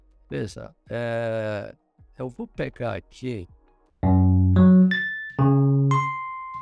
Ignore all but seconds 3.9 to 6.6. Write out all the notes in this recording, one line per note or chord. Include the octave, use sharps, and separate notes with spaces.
F#2
F#3
A6
C#3
C6